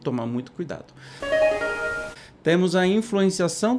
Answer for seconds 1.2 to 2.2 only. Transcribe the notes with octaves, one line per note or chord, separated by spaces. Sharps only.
C#5
D#5
G#5
G#4
A#4